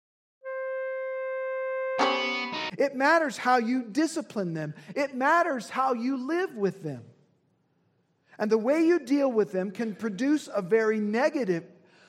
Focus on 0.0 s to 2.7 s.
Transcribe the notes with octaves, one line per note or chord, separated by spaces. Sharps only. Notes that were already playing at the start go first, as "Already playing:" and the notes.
C5
B3 C#4 G4 C#5
D#4 F#4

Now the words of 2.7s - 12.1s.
It matters how you discipline them. It matters how you live with them. And the way you deal with them can produce a very negative,